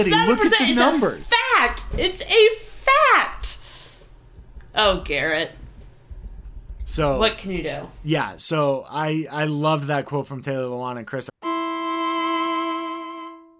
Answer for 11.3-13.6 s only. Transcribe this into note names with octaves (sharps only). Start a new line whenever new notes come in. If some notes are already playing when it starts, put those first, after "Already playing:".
E4 C6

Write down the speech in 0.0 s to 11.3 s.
it's not Look at the it's numbers. A fact. It's a fact. Oh, Garrett. So, What can you do? yeah. So I I loved that quote from Taylor Lewan and Chris.